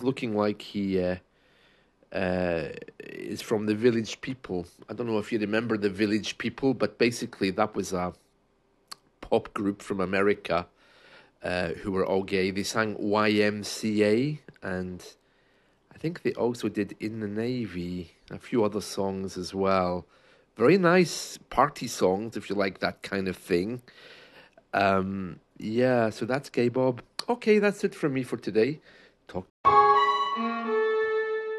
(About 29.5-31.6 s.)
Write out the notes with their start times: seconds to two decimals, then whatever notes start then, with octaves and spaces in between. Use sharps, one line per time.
29.65 G#4 C#6
29.97 B5
30.37 A#3
30.68 A4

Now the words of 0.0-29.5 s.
looking like he uh, uh, is from the Village People. I don't know if you remember the Village People, but basically that was a pop group from America uh, who were all gay. They sang YMCA, and I think they also did In the Navy, a few other songs as well. Very nice party songs if you like that kind of thing. Um, yeah, so that's Gay Bob. Okay, that's it from me for today. Talk